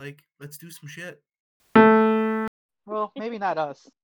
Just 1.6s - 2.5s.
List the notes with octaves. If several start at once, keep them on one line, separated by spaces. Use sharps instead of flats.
A3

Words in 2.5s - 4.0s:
Well, maybe not us.